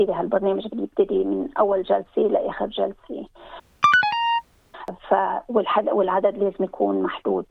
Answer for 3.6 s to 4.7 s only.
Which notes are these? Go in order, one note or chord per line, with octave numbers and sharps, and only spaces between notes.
D6
F#6
G#5
A#5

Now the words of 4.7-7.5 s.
ف والعدد لازم يكون محدود.